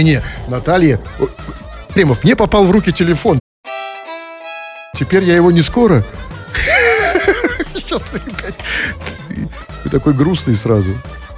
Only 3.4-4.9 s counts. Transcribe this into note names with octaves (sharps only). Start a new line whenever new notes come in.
G4 E5
E4
E5 G#5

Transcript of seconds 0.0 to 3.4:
Не, не, Наталья. О, Кремов, мне попал в руки телефон.